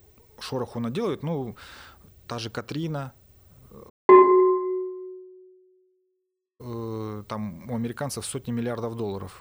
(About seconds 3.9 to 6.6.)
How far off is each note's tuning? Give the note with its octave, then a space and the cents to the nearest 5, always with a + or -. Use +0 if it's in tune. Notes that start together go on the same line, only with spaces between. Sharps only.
F#4 +0